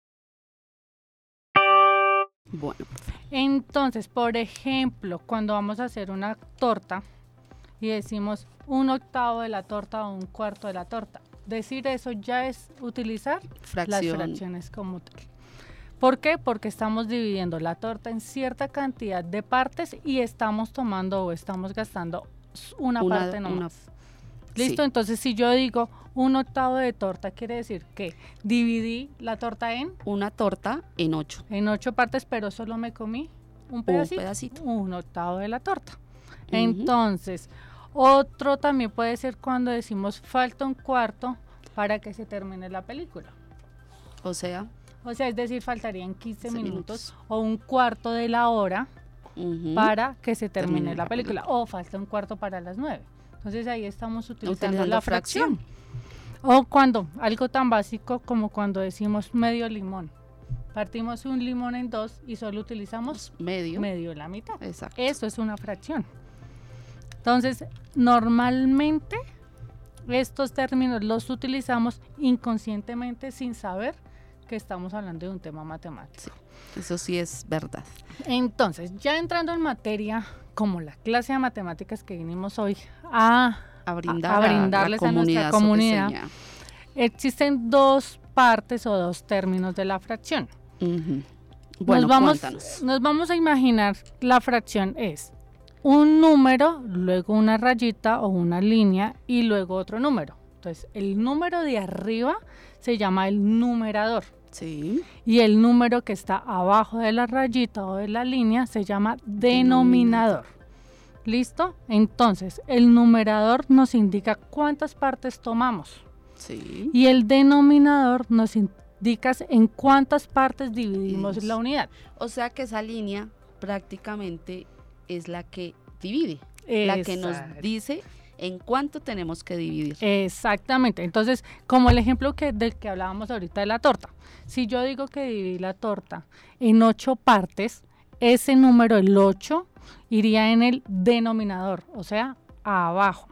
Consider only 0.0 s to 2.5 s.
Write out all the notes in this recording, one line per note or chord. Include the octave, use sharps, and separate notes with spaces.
G4 D5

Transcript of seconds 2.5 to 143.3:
Bueno. Entonces, por ejemplo, cuando vamos a hacer una torta y decimos un octavo de la torta o un cuarto de la torta, decir eso ya es utilizar Fracción. las fracciones como tal. ¿Por qué? Porque estamos dividiendo la torta en cierta cantidad de partes y estamos tomando o estamos gastando una, Una- parte una- nomás. Listo, Sí. entonces si yo digo un octavo de torta, quiere decir que dividí la torta en, Una torta en ocho. en ocho partes, pero solo me comí un pedacito. pedacito. Un octavo de la torta. Entonces, otro también puede ser cuando decimos falta un cuarto para que se termine la película. O sea, O sea, es decir, faltarían 15 15 minutos, minutos. o un cuarto de la hora para que se termine Termine la la película. O falta un cuarto para las 9. Entonces ahí estamos utilizando, utilizando la fracción. O cuando, algo tan básico como cuando decimos medio limón. Partimos un limón en dos y solo utilizamos Medio. medio la mitad. Exacto. Eso es una fracción. Entonces, normalmente estos términos los utilizamos inconscientemente sin saber que estamos hablando de un tema matemático. Eso sí es verdad. Entonces, ya entrando en materia, como la clase de matemáticas que vinimos hoy a, A brindar a a, brindarles a nuestra comunidad. existen dos partes o dos términos de la fracción. soteña. Ujú. Bueno, nos, vamos, cuéntanos. nos vamos a imaginar la fracción es un número, luego una rayita o una línea y luego otro número. Entonces, el número de arriba se llama el numerador Sí. y el número que está abajo de la rayita o de la línea se llama denominador. ¿Listo? Entonces, el numerador nos indica cuántas partes tomamos Sí. y el denominador nos indica en cuántas partes dividimos la unidad. O sea que esa línea prácticamente es la que divide, la que nos dice en cuánto tenemos que dividir. Exactamente. Entonces, como el ejemplo que, del que hablábamos ahorita de la torta. Si yo digo que dividí la torta en ocho partes, ese número, el 8, iría en el denominador, o sea, abajo.